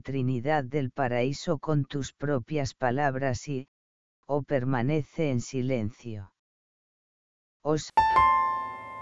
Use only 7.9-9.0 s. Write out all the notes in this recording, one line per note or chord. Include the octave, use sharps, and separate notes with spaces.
A5
C6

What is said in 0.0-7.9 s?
Trinidad del Paraíso con tus propias palabras y, o permanece en silencio. Os